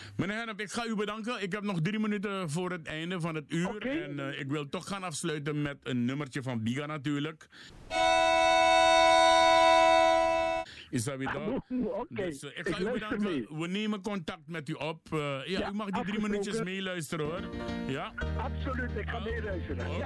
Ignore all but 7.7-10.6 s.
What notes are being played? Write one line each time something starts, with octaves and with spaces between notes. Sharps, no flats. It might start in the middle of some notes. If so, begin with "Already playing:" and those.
E4 F#5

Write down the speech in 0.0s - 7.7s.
Meneer Hennep, ik ga u bedanken. Ik heb nog drie minuten voor het einde van het uur. En eh, ik wil toch gaan afsluiten met een nummertje van Biga natuurlijk.